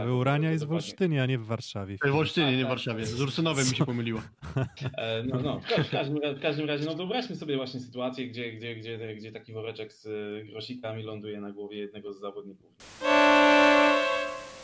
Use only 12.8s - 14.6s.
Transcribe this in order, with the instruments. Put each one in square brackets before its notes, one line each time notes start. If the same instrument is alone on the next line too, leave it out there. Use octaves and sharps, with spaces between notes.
[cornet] D4 [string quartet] C5 C#5 E5